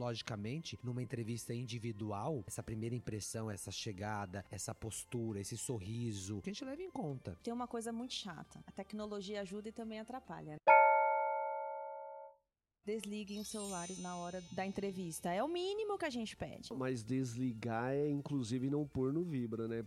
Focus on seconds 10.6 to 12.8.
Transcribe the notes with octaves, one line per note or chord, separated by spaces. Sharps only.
C#5 D#5 A5 A#5 F6 C#7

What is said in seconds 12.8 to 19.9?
Desliguem os celulares na hora da entrevista. É o mínimo que a gente pede. Mas desligar é inclusive não pôr no vibra, né?